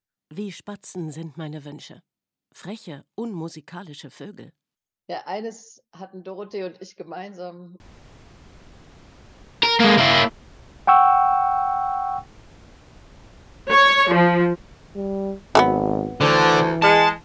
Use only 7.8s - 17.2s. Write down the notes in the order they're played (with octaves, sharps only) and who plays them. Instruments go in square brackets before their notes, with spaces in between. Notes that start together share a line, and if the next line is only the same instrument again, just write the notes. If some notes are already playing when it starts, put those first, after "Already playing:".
[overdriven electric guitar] A#4
G#3 A#3
A#3 E4
[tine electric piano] F#5 G5 C#6 E6
[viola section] C#5
F3
[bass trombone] G3
[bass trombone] G#1 [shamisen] F#3 A3 B3
[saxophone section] D2 C5 [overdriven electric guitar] D3 [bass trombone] E3
[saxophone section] G#3 [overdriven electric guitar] A5